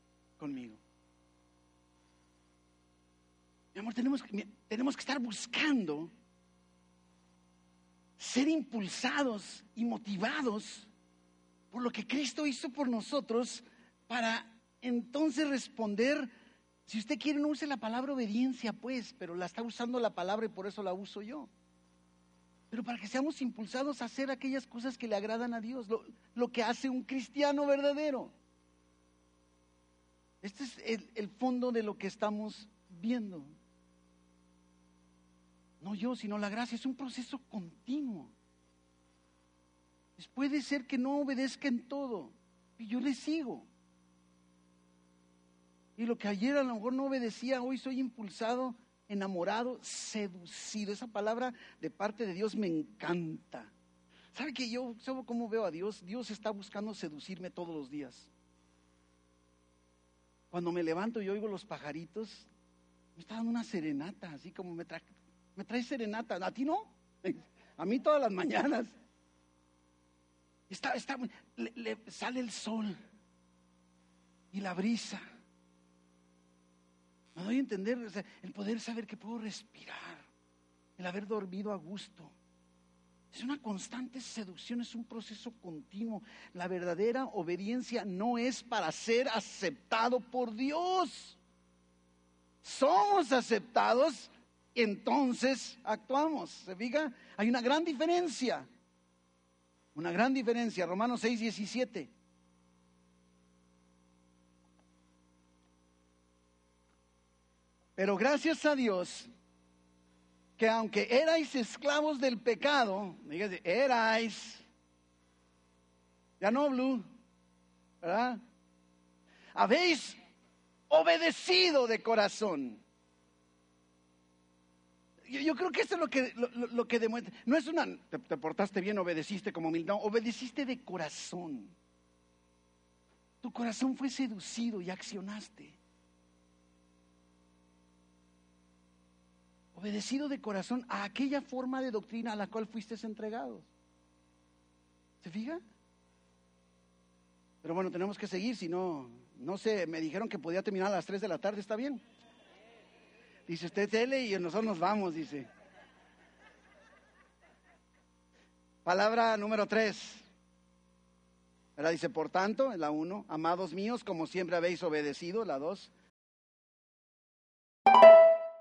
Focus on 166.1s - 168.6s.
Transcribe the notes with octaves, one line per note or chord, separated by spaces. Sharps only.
G5
B5
E5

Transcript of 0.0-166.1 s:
conmigo. Mi amor, tenemos, tenemos que estar buscando ser impulsados y motivados por lo que Cristo hizo por nosotros para entonces responder. Si usted quiere, no use la palabra obediencia, pues, pero la está usando la palabra y por eso la uso yo. Pero para que seamos impulsados a hacer aquellas cosas que le agradan a Dios, lo, que hace un cristiano verdadero. Este es el fondo de lo que estamos viendo. No yo, sino la gracia. Es un proceso continuo. puede ser que no obedezca en todo. Y yo le sigo. Y lo que ayer a lo mejor no obedecía, hoy soy impulsado, enamorado, seducido. Esa palabra de parte de Dios me encanta. ¿Sabe que yo, ¿sabe cómo veo a Dios? Dios está buscando seducirme todos los días. Cuando me levanto y oigo los pajaritos, me está dando una serenata, así como me, trae me trae serenata. ¿A ti no? A mí todas las mañanas. Está, está, le, sale el sol y la brisa. Me doy a entender el poder saber que puedo respirar, el haber dormido a gusto. Es una constante seducción, es un proceso continuo. La verdadera obediencia no es para ser aceptado por Dios. Somos aceptados, entonces actuamos. ¿Se fija? Hay una gran diferencia. Una gran diferencia. Romanos 6, 17. Pero gracias a Dios que aunque erais esclavos del pecado, erais, ya no, Blue, ¿verdad? Habéis obedecido de corazón. Yo, creo que eso es lo que, lo, que demuestra. No es una, te, te, portaste bien, obedeciste como mil, no, obedeciste de corazón. Tu corazón fue seducido y accionaste. obedecido de corazón a aquella forma de doctrina a la cual fuiste entregados. ¿Se fija? Pero bueno, tenemos que seguir, si no, no sé, me dijeron que podía terminar a las 3 de la tarde, ¿está bien? Dice usted tele y nosotros nos vamos, dice. Palabra número 3. Ahora dice, por tanto, la 1, amados míos, como siempre habéis obedecido, la 2,